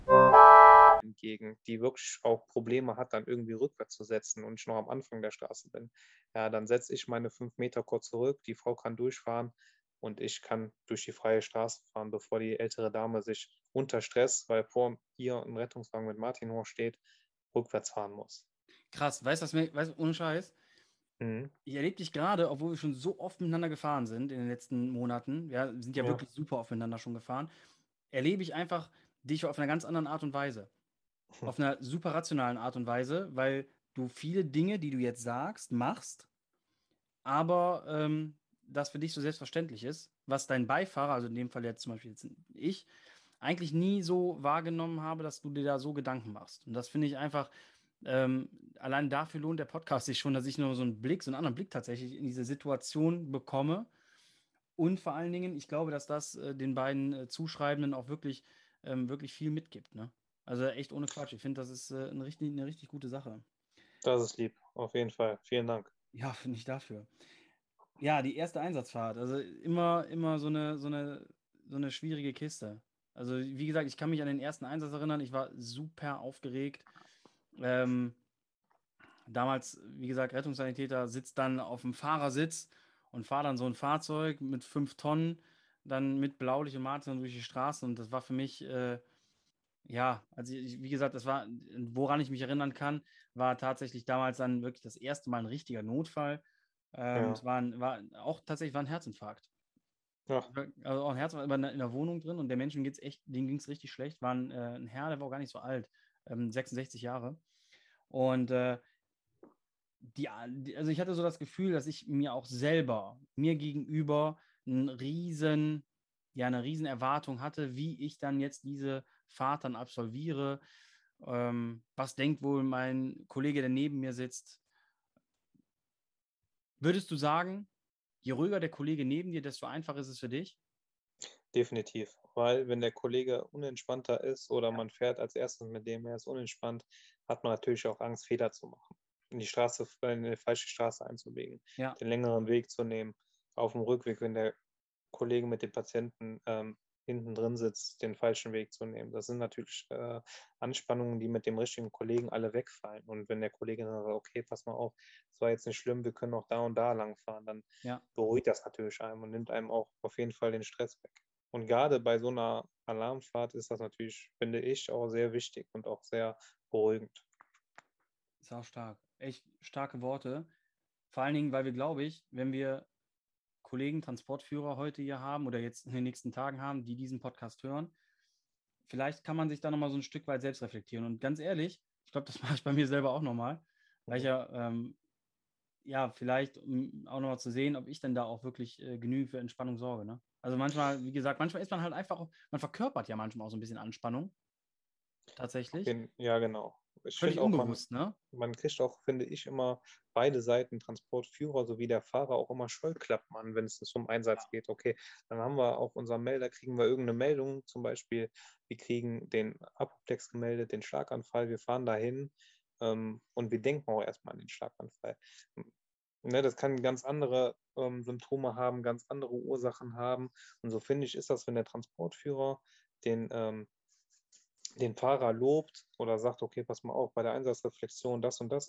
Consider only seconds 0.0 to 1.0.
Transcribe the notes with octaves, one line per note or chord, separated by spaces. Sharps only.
C3 G3 C5
A4 D5 E5 G5 G#5 B5